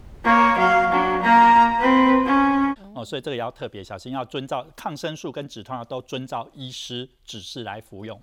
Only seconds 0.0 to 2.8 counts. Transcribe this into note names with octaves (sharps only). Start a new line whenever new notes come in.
A#3 C#5
F#3 F5
F#3 D4
A#3 A#5
C4 B4
C#4